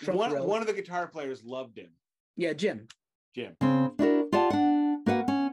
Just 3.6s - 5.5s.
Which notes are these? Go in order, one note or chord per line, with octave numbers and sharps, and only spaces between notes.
C#3 C4
D4 E4 F#4 A#4
F4 G4 D5 F#5 A5
D4 F#5
A#3 F#4 B4 F#5
C#4